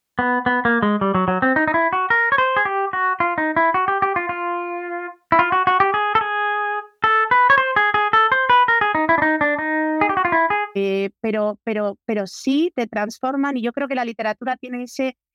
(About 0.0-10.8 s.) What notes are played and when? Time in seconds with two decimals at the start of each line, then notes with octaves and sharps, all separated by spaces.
0.19 B3
0.46 B3
0.65 A#3
0.82 G#3
1.01 G3
1.15 F#3
1.28 F#3
1.42 C4
1.56 D#4
1.68 D#4
1.74 E4
1.93 F#4
2.10 A#4
2.32 C#5
2.38 C5
2.56 G#4
2.65 G4
2.93 F#4
3.20 F4
3.38 D#4
3.56 E4
3.74 F#4
3.88 G4
4.02 G4
4.16 F4
4.29 F4
5.32 E4
5.39 F4
5.52 F#4
5.67 F#4
5.80 G4
5.94 G#4
6.15 A4
6.21 G#4
7.04 A4
7.31 B4
7.50 C#5
7.58 C5
7.76 G#4
7.94 G#4
8.13 A4
8.32 C5
8.50 B4
8.68 A#4
8.81 G#4
8.95 D#4
9.09 E4
9.18 D4
9.22 D#4
9.41 D4
9.59 D#4
10.01 G#4
10.09 G4
10.17 F#4
10.25 F4
10.32 E4
10.50 G#4